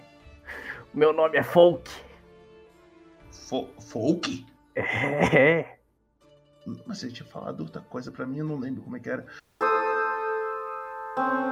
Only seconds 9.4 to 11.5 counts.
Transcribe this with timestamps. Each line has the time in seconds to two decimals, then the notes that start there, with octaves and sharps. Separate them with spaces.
9.61 A4 C5 D#6
11.17 C4 C#4